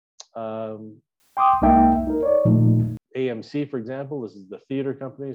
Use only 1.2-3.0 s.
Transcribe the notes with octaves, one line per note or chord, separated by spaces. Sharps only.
G5 C6 D6 D#6
C2 G#3 A#3 D#4 E5 G5
D#4 A#4
C#5 D5
A#2 D#3 F3 A3 D#4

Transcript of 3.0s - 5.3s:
AMC, for example, this is the theater company.